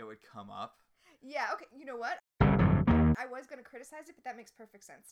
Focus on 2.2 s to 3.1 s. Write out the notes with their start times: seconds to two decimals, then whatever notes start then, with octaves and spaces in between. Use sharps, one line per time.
2.40 G1 C2 C#3
2.59 G1 F2 A2 F#3
2.87 D#2 D#3 A#3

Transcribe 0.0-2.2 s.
would come up. Yeah, okay, you know what?